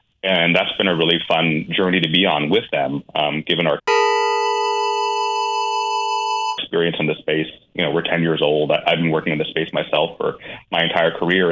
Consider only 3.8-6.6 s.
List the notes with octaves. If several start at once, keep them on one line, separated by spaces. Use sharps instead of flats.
G#4 A#4 A5 B5 B6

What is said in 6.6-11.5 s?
experience in the space. You know, we're 10 years old. I've been working in this space myself for my entire career.